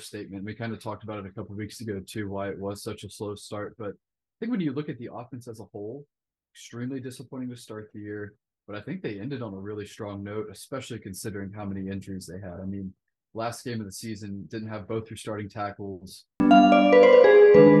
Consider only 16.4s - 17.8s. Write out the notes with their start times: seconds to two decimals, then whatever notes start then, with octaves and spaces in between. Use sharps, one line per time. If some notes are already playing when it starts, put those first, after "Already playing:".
Already playing: G3 B3 D4
16.51 F5
16.72 D5
16.93 B4
17.03 C5
17.13 B4
17.24 G#4
17.54 D#3 G#3 D4 B4